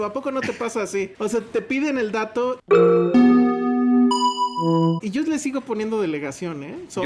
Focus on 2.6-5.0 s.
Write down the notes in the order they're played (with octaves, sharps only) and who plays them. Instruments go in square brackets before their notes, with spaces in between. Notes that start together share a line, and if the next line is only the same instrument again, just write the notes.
[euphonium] F3 [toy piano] G#4 A#4 E6
[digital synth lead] B3 [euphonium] G4
[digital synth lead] B5
[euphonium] E3